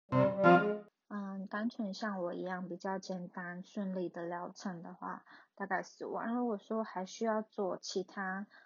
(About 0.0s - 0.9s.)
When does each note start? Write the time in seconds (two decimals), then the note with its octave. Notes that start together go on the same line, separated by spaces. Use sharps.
0.11 C3 G3
0.34 G3
0.44 F3 C4 F4
0.55 G#3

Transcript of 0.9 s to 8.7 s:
嗯，单纯像我一样比较简单顺利的疗程的话，大概十万。如果说还需要做其他